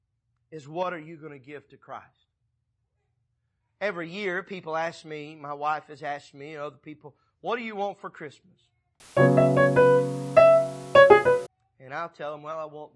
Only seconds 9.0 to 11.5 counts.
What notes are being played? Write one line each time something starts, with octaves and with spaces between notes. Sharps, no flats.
C#3 F#3 B3 C#5
E5
C#5
B4
E5
C#5
G#4
B4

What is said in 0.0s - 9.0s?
is what are you going to give to Christ? Every year people ask me, my wife has asked me and other people, what do you want for Christmas?